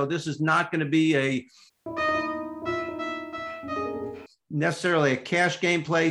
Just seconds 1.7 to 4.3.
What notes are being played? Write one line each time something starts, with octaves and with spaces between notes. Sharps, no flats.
E4
D#4 D#5
D#4
E4
E4
F4 E5
E4
D#4
E5
E5
C#4
D4 D#5
G#4
A#4
A4
G#4